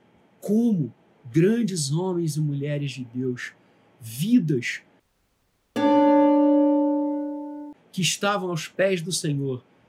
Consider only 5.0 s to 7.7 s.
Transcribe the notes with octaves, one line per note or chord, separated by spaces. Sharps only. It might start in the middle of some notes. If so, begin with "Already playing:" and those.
D4 C#5 D5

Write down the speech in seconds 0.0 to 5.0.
Como grandes homens e mulheres de Deus, vidas